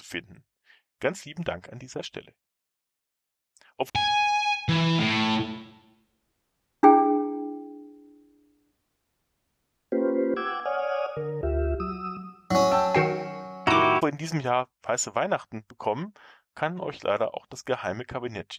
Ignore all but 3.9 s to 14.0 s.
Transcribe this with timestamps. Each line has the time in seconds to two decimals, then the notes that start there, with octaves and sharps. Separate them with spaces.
3.95 G#5
4.69 E3
4.99 A2
6.83 D4 E4 G#4 G5
9.92 A#3 C#4 F4 G4 B4 C5
10.36 F#5 G5 D6 E6 G#6
10.66 C#5 D5 F#5 G#5 D#6 F6
11.17 D3 A#4
11.43 D2 F4 G4 E5
11.80 F#3 D#6 E6
12.51 A2 F#3 C#4
12.71 G5 A5 E6
12.95 D#3 F#4 G5 C7 C#7 E7
13.67 A2 D#3 E4 F#4 G4 A#5 D6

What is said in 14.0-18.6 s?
wir in diesem Jahr weiße Weihnachten bekommen, kann euch leider auch das geheime Kabinett